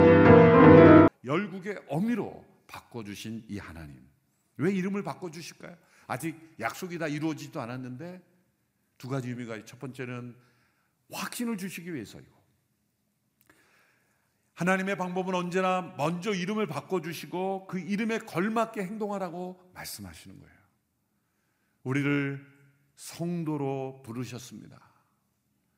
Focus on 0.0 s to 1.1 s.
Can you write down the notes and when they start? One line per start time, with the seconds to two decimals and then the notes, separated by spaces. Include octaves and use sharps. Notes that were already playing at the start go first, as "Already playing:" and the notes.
Already playing: G2 E3 B3
0.25 A2 E3 A#3
0.54 C4
0.60 G2 D#3 B3
0.77 E4
0.85 D#4